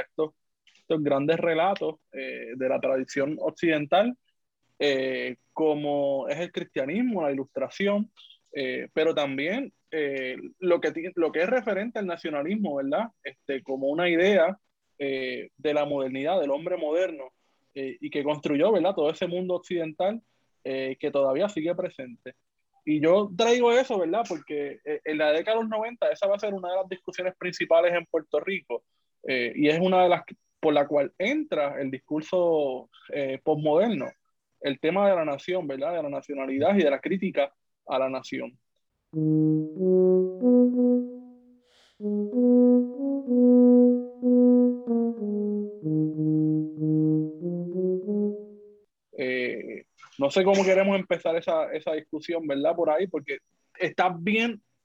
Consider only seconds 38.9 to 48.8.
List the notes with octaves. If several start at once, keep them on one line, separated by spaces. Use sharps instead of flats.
D#3
F#3
B3
B3
G#3
B3
C#4
B3
B3
A#3
G#3
D#3
D#3
D#3
F3
F#3
G#3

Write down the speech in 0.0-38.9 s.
Estos estos grandes relatos eh, de la tradición occidental, eh, como es el cristianismo, la ilustración, eh, pero también lo, que, lo que es referente al nacionalismo, ¿verdad? Este, como una idea de la modernidad, del hombre moderno, y que construyó, ¿verdad? Todo ese mundo occidental que todavía sigue presente. Y yo traigo eso, ¿verdad? Porque en la década de los 90 esa va a ser una de las discusiones principales en Puerto Rico. y es una de las por la cual entra el discurso eh, postmoderno, el tema de la nación, ¿verdad? De la nacionalidad y de la crítica a la nación.